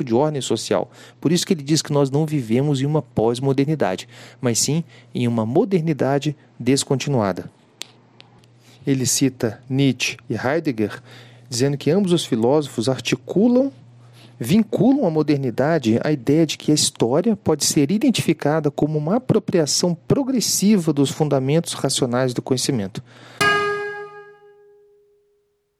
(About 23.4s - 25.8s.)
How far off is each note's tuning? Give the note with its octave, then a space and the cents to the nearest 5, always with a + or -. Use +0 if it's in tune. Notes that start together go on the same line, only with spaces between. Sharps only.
G#4 -20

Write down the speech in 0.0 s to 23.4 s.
de ordem social. Por isso que ele diz que nós não vivemos em uma pós-modernidade, mas sim em uma modernidade descontinuada. Ele cita Nietzsche e Heidegger, dizendo que ambos os filósofos articulam vinculam a modernidade à ideia de que a história pode ser identificada como uma apropriação progressiva dos fundamentos racionais do conhecimento.